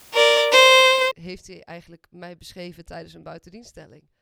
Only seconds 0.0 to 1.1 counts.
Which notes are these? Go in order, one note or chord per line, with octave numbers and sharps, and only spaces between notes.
A#4 D5
C5